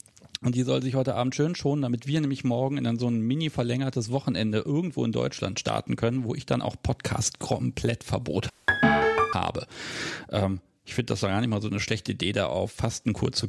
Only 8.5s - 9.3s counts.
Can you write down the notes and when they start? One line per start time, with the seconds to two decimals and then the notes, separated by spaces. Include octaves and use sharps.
8.68 G#6
8.83 D2
9.02 A4
9.18 D6